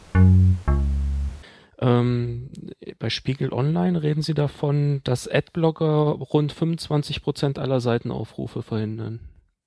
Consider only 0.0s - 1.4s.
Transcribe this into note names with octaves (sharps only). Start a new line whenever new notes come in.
F#2
C#2